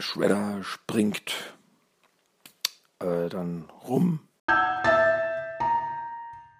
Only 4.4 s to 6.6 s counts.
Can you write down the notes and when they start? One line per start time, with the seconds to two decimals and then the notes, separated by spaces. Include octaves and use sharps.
4.48 F#5 E6 G6 G#6
4.84 E5 E6 A6
5.60 A#5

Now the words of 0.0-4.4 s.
Shredder springt äh, dann rum